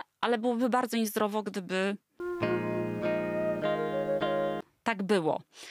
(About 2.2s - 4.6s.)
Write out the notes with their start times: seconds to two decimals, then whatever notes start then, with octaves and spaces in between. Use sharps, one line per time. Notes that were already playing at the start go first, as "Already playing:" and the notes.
Already playing: F4
2.42 A#2 F3 G#3 D#4
3.01 A#2 F3 G#3 D#4 D#5
3.61 D#3 G#3 F4 D#5
3.77 A#4
3.92 C#5
4.06 C#5
4.21 D#3 G#3 F4 C#5 D#5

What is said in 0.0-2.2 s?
ale byłoby bardzo niezdrowo, gdyby